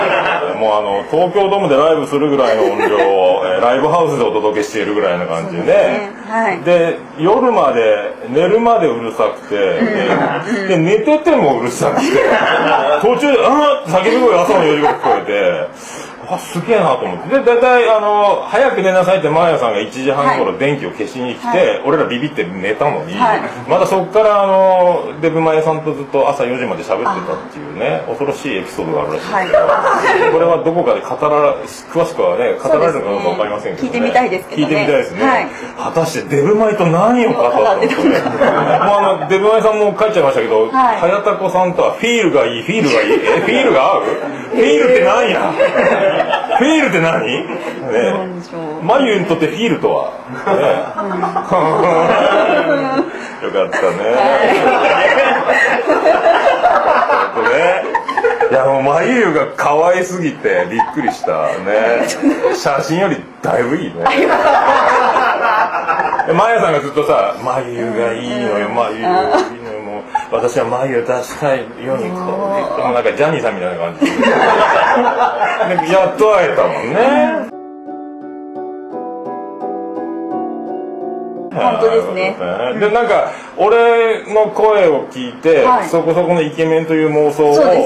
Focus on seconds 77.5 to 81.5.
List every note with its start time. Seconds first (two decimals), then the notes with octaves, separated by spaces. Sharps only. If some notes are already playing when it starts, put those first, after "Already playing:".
77.51 D4 F#4 A4
77.86 D4 F#4 A4
78.21 D4 F#4 A4
78.55 D4 F#4 A4
78.90 G3 B3 E4 G#4
79.25 G3 B3 E4 G#4
79.60 G3 B3 E4 G#4
79.95 G3 B3 E4 G#4
80.31 F3 A#3 D4 F#4
80.66 F3 A#3 D4 F#4
81.00 F3 A#3 D4 F#4
81.35 F3 D4